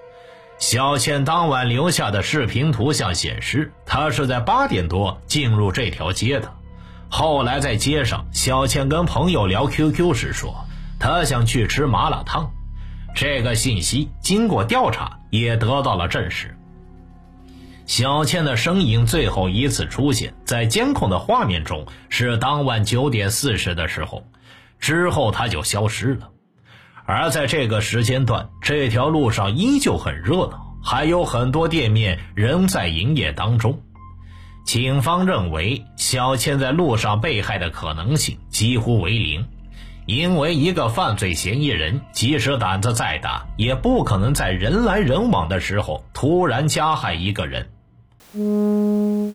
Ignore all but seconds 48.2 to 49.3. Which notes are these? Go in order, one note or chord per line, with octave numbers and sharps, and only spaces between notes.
G#3